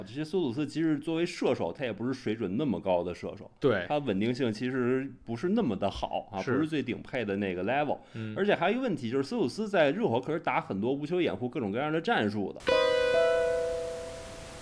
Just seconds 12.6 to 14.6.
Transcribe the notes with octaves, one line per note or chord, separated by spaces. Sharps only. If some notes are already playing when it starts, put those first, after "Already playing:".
B4 C5 D#5
E5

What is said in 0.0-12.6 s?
这些苏鲁斯即使作为射手，他也不是水准那么高的射手，对，他稳定性其实不是那么的好啊，不是最顶配的那个 level。嗯，而且还有一个问题就是，苏鲁斯在热火可是打很多无球掩护、各种各样的战术的。